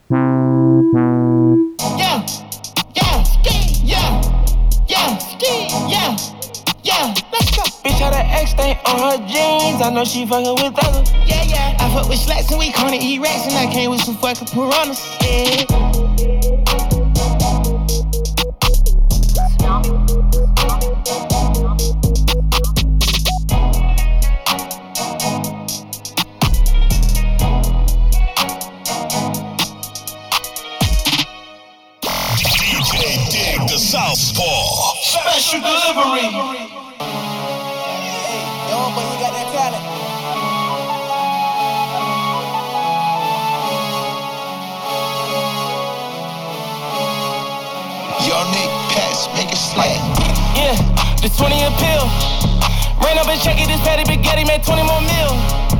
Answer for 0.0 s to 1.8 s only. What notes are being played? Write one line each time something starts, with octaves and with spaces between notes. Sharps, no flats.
C3 E4
B2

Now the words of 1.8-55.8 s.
yeah, yeah, yeah, yeah, yeah, yeah, let's go. Bitch had an X stain on her jeans. I know she fuckin' with other. Yeah, yeah. I fuck with slacks and we corny eat racks and I came with some fucking piranhas. Yeah. Southpaw. Special delivery. Yeah, the 20 a pill. Ran up and check it, this patty spaghetti made 20 more mil.